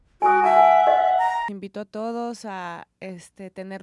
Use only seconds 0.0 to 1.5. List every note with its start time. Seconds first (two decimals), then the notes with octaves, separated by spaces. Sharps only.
0.22 F#4 G#5 D#6
0.44 E5 F#5 A5
0.56 G#5
0.87 D#5
1.18 A#5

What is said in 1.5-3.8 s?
invito a todos a este, tener